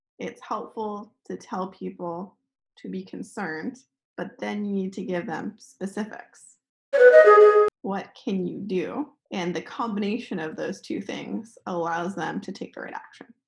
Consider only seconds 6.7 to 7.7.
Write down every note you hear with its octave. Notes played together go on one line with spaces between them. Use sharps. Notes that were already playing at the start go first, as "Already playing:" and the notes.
C#5
B4
D#5
G#4
G#4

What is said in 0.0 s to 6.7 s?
it's helpful to tell people to be concerned, but then you need to give them specifics.